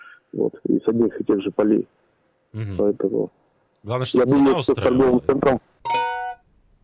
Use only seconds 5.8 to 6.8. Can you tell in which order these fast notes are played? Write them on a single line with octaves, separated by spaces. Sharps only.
A#5 F#5 B4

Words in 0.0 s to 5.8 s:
Вот, и с одних и тех же полей. Мгм. Поэтому Главное, я чтобы цена думаю, что с торговым центром